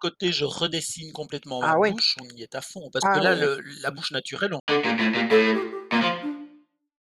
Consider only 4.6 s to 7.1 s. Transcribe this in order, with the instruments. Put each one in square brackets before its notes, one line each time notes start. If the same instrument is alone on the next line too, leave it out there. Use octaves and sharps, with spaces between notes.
[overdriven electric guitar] D3 [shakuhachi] A4
[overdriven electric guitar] A#2 [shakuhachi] G4
[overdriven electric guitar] A2 [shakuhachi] F4
[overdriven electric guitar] A#2 [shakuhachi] G4
[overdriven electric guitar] A2 [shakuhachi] A4
[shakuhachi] A4
G4
F4
G4
[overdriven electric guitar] A#2 [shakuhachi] A#3
[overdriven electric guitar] F3
[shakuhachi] D4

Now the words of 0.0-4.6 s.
côté je redessine complètement ma Ah oui. bouche, on y est à fond parce que Ah là, le la bouche naturelle, on